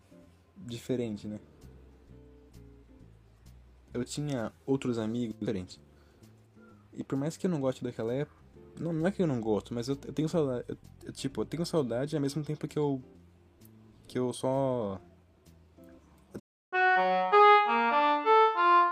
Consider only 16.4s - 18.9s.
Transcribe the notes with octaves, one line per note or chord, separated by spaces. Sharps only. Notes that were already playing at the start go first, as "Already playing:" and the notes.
F#4
F#3
G#4
A#3
D4
A4
F4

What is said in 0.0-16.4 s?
diferente, né? Eu tinha outros amigos diferentes. E por mais que eu não goste daquela época, não, não é que eu não gosto, mas eu, eu tenho saudade. Eu, eu, tipo, eu tenho saudade ao mesmo tempo que eu. Que eu só. Eu